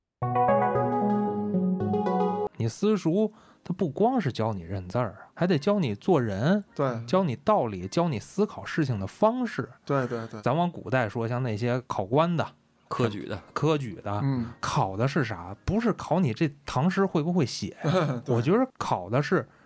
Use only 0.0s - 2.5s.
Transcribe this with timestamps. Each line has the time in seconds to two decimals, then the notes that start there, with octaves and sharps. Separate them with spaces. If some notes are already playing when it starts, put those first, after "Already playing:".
0.22 B2 F#4
0.35 F#4 B4
0.48 G#3 G#4 C#5
0.62 F#4 B4
0.75 B2 G#4
0.92 G#4
1.01 G#3
1.10 G#4
1.28 G#2
1.54 F#3
1.80 G#2 F#4
1.93 G#4
2.06 F#3 F#4 B4
2.20 G#4